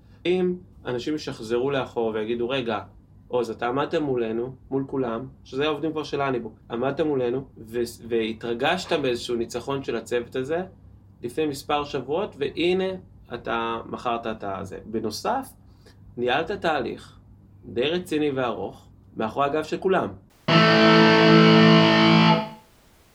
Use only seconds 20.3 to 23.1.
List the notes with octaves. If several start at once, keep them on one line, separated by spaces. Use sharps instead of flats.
E3 A3